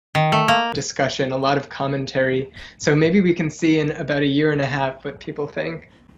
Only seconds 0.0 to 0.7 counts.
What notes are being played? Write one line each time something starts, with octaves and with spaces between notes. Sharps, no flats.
D#3
A3
A#3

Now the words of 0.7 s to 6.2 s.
discussion, a lot of commentary. So maybe we can see in about a year and a half what people think.